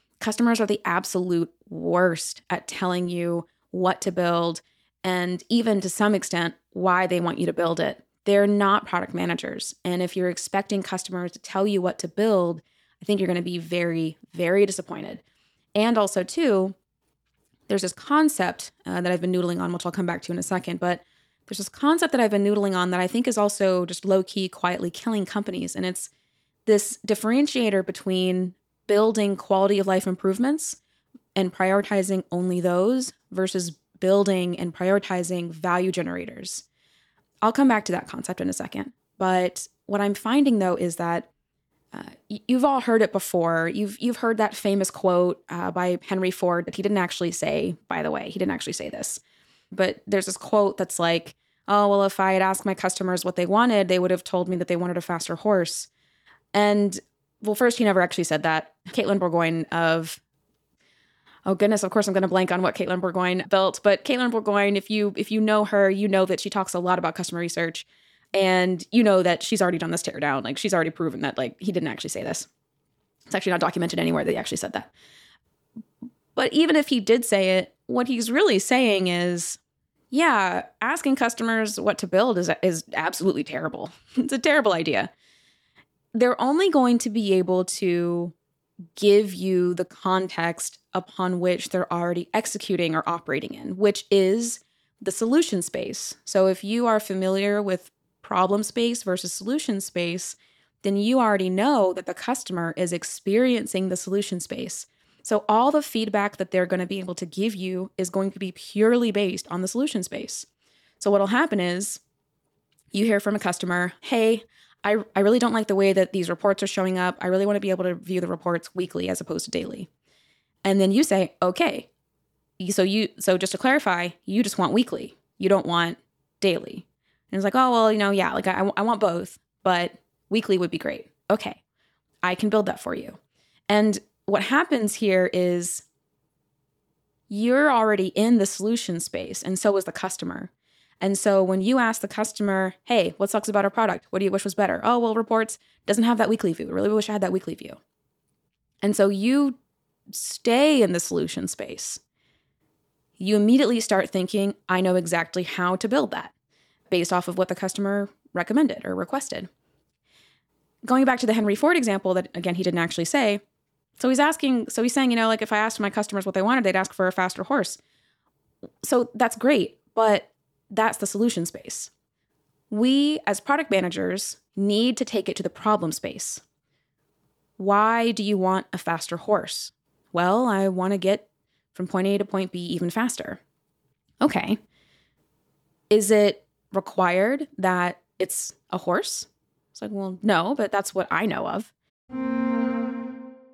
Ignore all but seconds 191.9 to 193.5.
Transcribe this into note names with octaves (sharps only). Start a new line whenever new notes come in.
A#3 C4